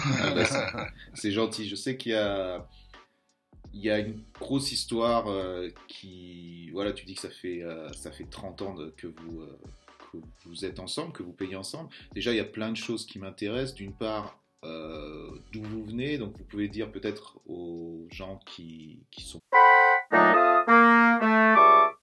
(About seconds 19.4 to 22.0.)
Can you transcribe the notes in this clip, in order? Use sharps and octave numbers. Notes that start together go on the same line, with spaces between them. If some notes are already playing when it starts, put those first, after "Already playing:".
A4 C5 F#5 G5 B5
A#2 D3 F#3 A3 D4 D#4
F2 F3 E5 F5 A5 D#6
A#3
A3
C#2 G3 E5 A5 C#6 D6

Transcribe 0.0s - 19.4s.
Ah bah, c'est gentil. Je sais qu'il y a, il y a une grosse histoire euh, qui, voilà, tu dis que ça fait, euh, ça fait 30 ans de, que vous, euh, que vous êtes ensemble, que vous payez ensemble. Déjà, il y a plein de choses qui m'intéressent. D'une part, d'où vous venez, donc vous pouvez dire peut-être aux gens qui ne sont